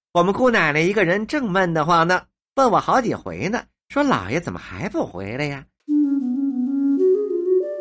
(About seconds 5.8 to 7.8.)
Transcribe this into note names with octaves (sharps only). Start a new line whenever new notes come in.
D4
C#4
B3
C#4
B3
C#4
F#4
G#4
F4
F#4
D5